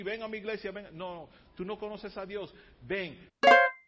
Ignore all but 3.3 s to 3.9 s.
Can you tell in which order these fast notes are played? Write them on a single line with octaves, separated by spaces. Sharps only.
C#5 F5 C5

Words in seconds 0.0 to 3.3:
ven a mi iglesia. Ven. No, tú no conoces a Dios. Ven,